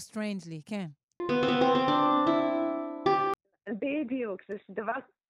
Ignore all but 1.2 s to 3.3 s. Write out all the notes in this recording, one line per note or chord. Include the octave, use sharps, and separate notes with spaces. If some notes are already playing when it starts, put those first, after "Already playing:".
Already playing: F4
B3
C4
B3
C4
C4
D4
E4
G4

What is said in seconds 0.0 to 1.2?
so strangely, כן.